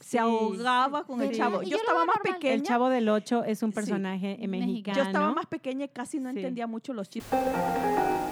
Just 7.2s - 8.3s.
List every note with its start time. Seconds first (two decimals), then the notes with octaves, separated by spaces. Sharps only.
7.32 C4 C5
7.47 C5
7.54 F3 A#4
7.68 A#4
7.76 C4
7.83 G#4
7.97 D#3 F#4